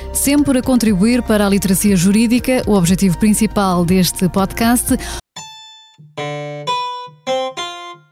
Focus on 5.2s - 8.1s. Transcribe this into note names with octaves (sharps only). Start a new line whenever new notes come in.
A5
D3
B4
C4
F4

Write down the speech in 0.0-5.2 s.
sempre a contribuir para a literacia jurídica, o objetivo principal deste podcast.